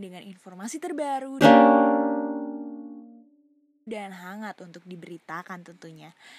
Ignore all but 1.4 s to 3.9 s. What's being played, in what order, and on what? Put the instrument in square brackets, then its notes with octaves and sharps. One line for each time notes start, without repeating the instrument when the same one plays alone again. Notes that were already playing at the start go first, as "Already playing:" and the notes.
[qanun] A#3 C#4 D4 G4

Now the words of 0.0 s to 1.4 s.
Dengan informasi terbaru